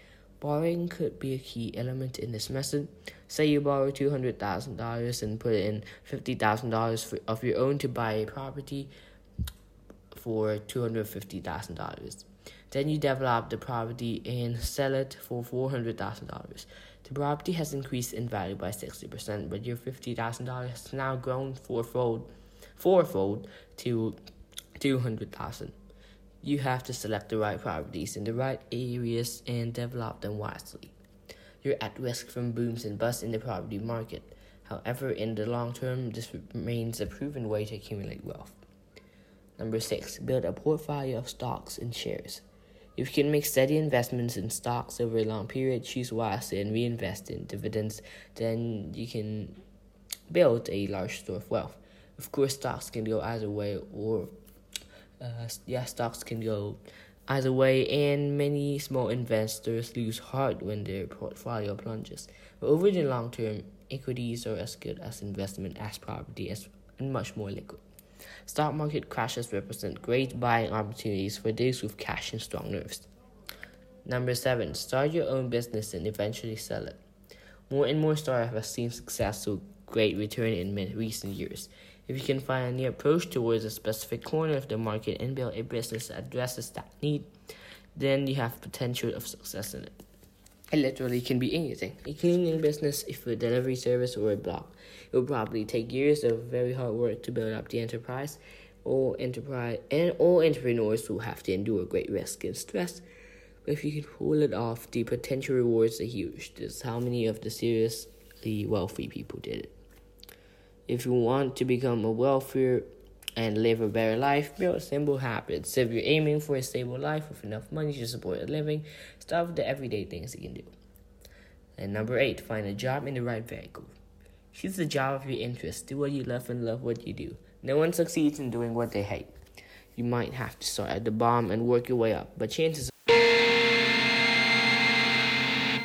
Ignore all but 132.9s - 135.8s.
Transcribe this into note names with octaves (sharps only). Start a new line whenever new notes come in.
C3 A3 A#3 A#4 C7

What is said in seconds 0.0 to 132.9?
Borrowing could be a key element in this method. Say you borrow $200,000 and put in $50,000 of your own to buy a property for $250,000. Then you develop the property and sell it for $400,000. The property has increased in value by 60%, but your $50,000 has now grown fourfold, fourfold to 200,000. You have to select the right properties in the right areas and develop them wisely. You're at risk from booms and busts in the property market. However, in the long term, this remains a proven way to accumulate wealth. Number six, build a portfolio of stocks and shares. If you can make steady investments in stocks over a long period, choose wisely and reinvest in dividends, then you can build a large store of wealth. Of course, stocks can go either way or uh, yeah, stocks can go either way, and many small investors lose heart when their portfolio plunges. But over the long term, equities are as good as investment as property as, and much more liquid. Stock market crashes represent great buying opportunities for those with cash and strong nerves. Number seven, start your own business and eventually sell it. More and more startups have seen success to great return in recent years. If you can find a new approach towards a specific corner of the market and build a business that addresses that need, then you have potential of success in it. It literally can be anything. A cleaning business, if a food delivery service, or a blog. It will probably take years of very hard work to build up the enterprise. All enterprise and all entrepreneurs will have to endure great risk and stress. But if you can pull it off, the potential rewards are huge. This is how many of the seriously wealthy people did it. If you want to become a wealthier and live a better life, build simple habits. If you're aiming for a stable life with enough money to support a living, start with the everyday things you can do. And number eight, find a job in the right vehicle. Choose the job of your interest. Do what you love and love what you do. No one succeeds in doing what they hate. You might have to start at the bottom and work your way up, but chances